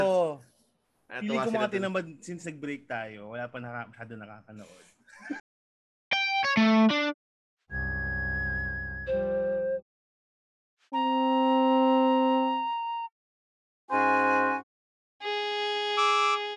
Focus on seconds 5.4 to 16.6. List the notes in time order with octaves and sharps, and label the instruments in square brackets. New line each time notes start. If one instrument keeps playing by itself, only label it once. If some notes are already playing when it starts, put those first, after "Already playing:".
[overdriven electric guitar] G5
C#5
A3
D4
[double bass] C2 F#2 [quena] G#6
[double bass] F3 G3 [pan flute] C5
[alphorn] C4 [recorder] A#5
[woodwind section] G#2 C#4 F#4 C5 G#5
[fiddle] G#4
[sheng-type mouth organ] D6 E6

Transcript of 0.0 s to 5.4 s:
Oo. Natuwa Pili ko sila mga dun. tinamad since nag-break tayo. Wala pa naka, masyado nakakanood.